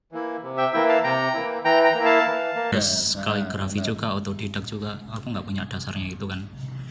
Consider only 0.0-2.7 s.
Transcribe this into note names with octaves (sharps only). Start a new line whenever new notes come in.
E3 A#3 E4
C3
E5 G5
E3 A#3 E4 E5 G5
F5 A5
C3 G5 A#5
E3 A#3 E4
E3 G5 A#5
G5 A#5
A#3 E4
F5 A5
E3
A#3